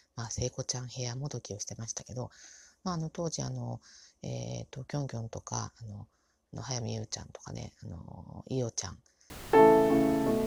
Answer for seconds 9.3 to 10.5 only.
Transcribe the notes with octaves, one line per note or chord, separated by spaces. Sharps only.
C#3 E3 A3 A4
C#3 E3 A3
B2 A3